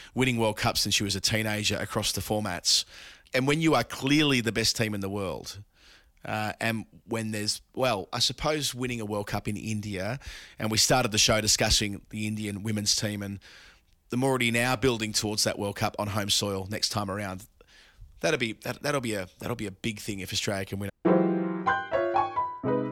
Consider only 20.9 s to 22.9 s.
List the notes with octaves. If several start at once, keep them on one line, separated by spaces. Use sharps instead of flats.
E3 F#3 G#3 F4 G4 C5
G5 C6 F#6 G6
F4 C#5 E5
G5 G#5 C#6
B5
C3 G#3 D#4 B4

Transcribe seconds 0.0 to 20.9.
winning World Cups since she was a teenager across the formats. And when you are clearly the best team in the world, uh, and when there's, well, I suppose winning a World Cup in India, and we started the show discussing the Indian women's team, and them already now building towards that World Cup on home soil next time around. That'll be that, that'll be a that'll be a big thing if Australia can win